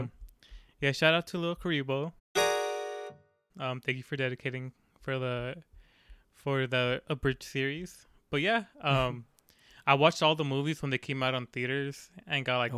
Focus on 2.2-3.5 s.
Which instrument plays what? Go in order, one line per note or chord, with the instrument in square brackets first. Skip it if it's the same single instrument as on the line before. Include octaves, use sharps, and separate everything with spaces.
[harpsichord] F#4 G#4 A#4 D5 G#5 A#5